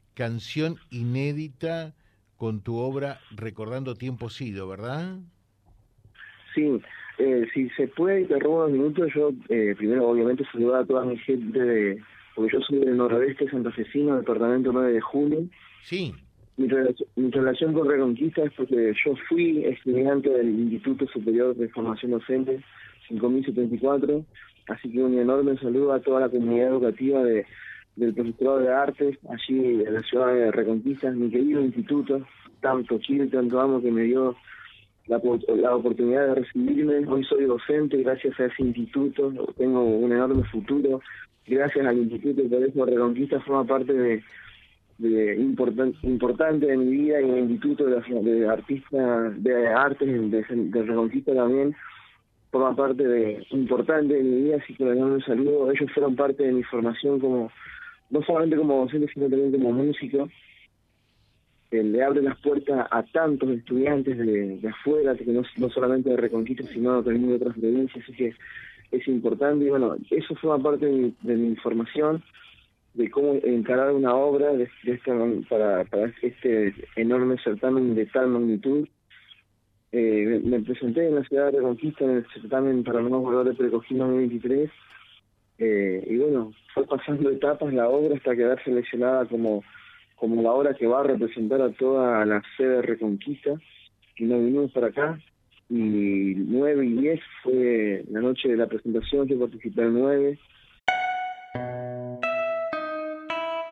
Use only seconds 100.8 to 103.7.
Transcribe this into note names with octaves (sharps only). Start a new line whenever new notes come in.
F#5
B2
E5
D#4
E4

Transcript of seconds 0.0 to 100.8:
canción inédita con tu obra Recordando Tiempo Sido, ¿verdad? Sí, si se puede, te robo unos minutos, yo primero obviamente saludar a toda mi gente, de, porque yo soy del noroeste santafesino, departamento 9 de julio. Sí. Mi relación, con Reconquista es porque yo fui estudiante del Instituto Superior de Formación Docente 5074, así que un enorme saludo a toda la comunidad educativa de, del profesorado de artes allí en la ciudad de Reconquista, mi querido instituto, tanto Chile, tanto amo que me dio la, la oportunidad de recibirme. Hoy soy docente gracias a ese instituto, tengo un enorme futuro. Gracias al instituto, por eso Reconquista forma parte de de importante de mi vida y en el Instituto de, de Artistas de Artes de, Reconquista también forma parte de importante de mi vida, así que les doy un saludo. Ellos fueron parte de mi formación como, no solamente como docente, sino también como músico. le abre las puertas a tantos estudiantes de, afuera, que no, no solamente de Reconquista, sino también de otras provincias, así que es importante. Y bueno, eso forma parte de de mi formación de cómo encarar una obra de, para, para este enorme certamen de tal magnitud. Eh, me, presenté en la ciudad de Reconquista en el certamen para nuevos valores Precojín 2023 eh, y bueno, fue pasando etapas la obra hasta quedar seleccionada como, como la obra que va a representar a toda la sede de Reconquista. Y nos vinimos para acá. Y 9 y 10 fue la noche de la presentación, yo participé el 9